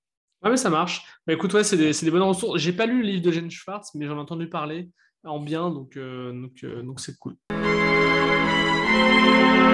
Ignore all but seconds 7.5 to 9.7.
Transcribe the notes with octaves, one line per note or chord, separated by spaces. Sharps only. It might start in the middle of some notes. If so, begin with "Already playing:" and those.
Already playing: E3 G#3 C#4
C6
B5
F#3 A3 C4 C6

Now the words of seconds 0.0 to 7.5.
Ah mais ça marche. Bah, écoute, ouais, c'est des, des, bonnes ressources. J'ai pas lu le livre de Jen Schwartz, mais j'en ai entendu parler en bien, donc euh, donc euh, donc c'est cool.